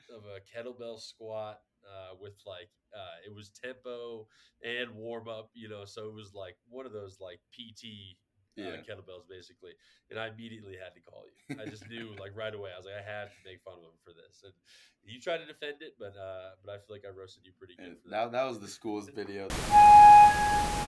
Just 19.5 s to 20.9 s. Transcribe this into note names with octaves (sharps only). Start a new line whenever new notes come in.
G#5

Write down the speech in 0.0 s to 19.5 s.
of a kettlebell squat. Uh, with like uh, it was tempo and warm up, you know, so it was like one of those like PT uh, kettlebells basically and i immediately had to call you i just knew like right away i was like i have to make fun of him for this and you tried to defend it but uh but i feel like i roasted you pretty good for that, that was the school's video.